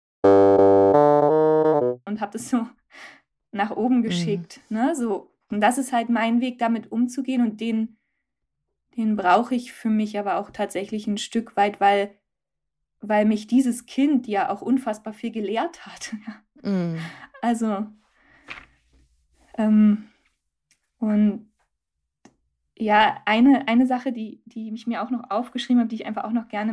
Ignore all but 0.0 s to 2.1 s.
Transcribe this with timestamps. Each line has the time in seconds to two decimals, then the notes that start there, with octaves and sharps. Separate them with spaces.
0.24 G2
0.58 G2
0.93 D3
1.21 D3
1.29 D#3
1.64 D#3
1.73 D3
1.81 B2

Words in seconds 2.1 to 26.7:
und habe das so nach oben mhm. geschickt. Mhm. Ne? So, und das ist halt mein Weg, damit umzugehen und den, den brauche ich für mich aber auch tatsächlich ein Stück weit, weil, weil mich dieses Kind ja auch unfassbar viel gelehrt hat. Mhm. Also, ähm, und ja, eine, eine Sache, die, die ich mir auch noch aufgeschrieben habe, die ich einfach auch noch gerne